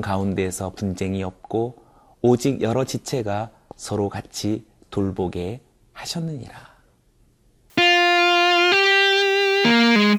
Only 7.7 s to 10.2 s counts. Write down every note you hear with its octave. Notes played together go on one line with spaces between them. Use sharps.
F4
G4
A#3
G#3